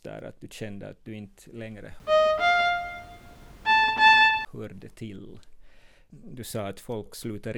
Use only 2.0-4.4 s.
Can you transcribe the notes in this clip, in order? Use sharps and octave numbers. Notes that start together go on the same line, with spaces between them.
D#5
F5
A5
A5